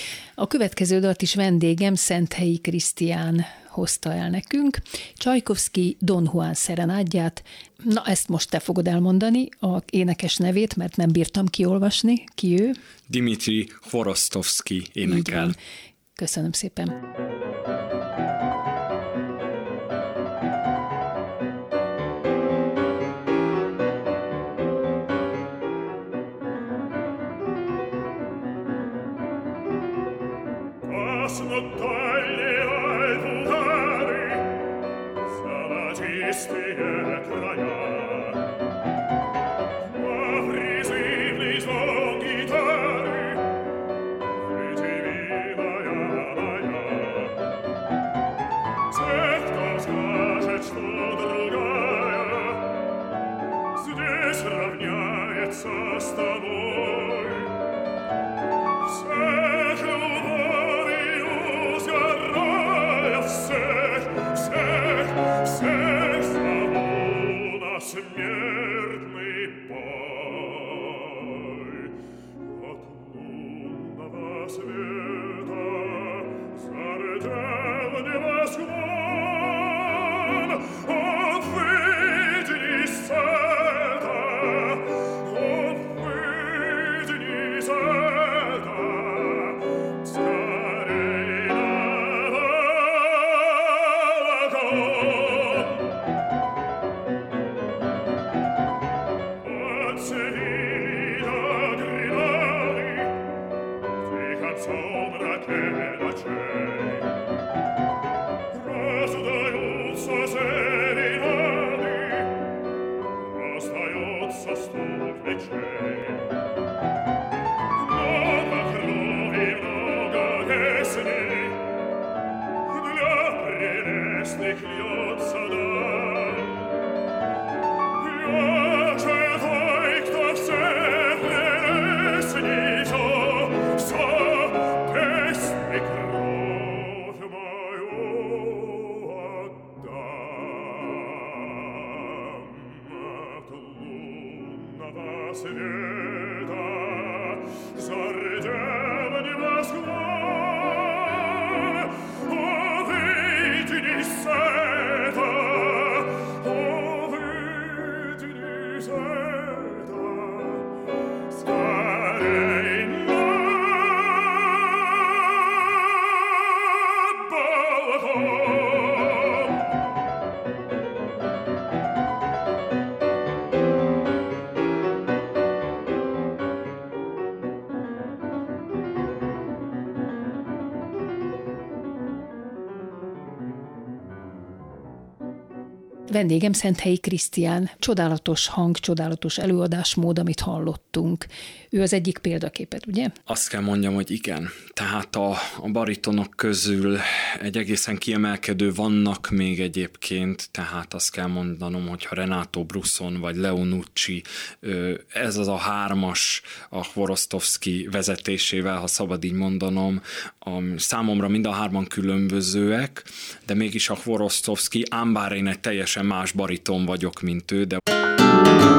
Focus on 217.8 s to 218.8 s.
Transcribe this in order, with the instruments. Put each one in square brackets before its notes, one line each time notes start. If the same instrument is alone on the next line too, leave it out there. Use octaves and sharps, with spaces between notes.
[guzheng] G#3 F4
[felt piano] F#6
[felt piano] B2 [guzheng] G3 D4 A4
[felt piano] F#3 F#4
[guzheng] E2 G#3 G4
[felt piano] A1 [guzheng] G#4 A4 D5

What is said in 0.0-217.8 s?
A következő dalt is vendégem Szenthelyi Krisztián hozta el nekünk. Csajkovszki Don Juan szerenádját. Na, ezt most te fogod elmondani, a énekes nevét, mert nem bírtam kiolvasni. Ki ő? Dimitri Horostovski énekel. Köszönöm szépen. Vendégem Szenthelyi Krisztián, csodálatos hang, csodálatos előadásmód, amit hallottunk. Ő az egyik példaképet, ugye? Azt kell mondjam, hogy igen. Tehát a, a baritonok közül egy egészen kiemelkedő vannak még egyébként, tehát azt kell mondanom, hogy ha Renato Brusson vagy Leonucci, ez az a hármas a Horostovski vezetésével, ha szabad így mondanom, a, számomra mind a hárman különbözőek, de mégis a Horostovski, ám bár én egy teljesen más bariton vagyok, mint ő, de